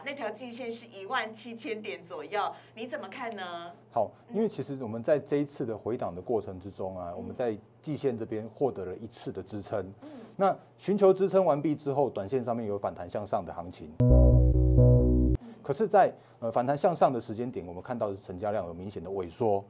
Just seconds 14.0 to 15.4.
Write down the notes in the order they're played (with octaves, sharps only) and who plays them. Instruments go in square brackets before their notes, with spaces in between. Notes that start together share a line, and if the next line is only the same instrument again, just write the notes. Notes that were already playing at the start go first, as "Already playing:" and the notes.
Already playing: [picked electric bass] B2
B1
B1
B1
B2
B1